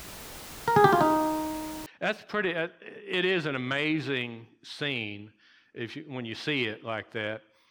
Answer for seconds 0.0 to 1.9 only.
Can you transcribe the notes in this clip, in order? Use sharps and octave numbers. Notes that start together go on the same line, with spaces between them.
A#4
G#4
G4
F4
D#4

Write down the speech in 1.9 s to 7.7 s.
That's pretty, uh, it is an amazing scene if you, when you see it like that.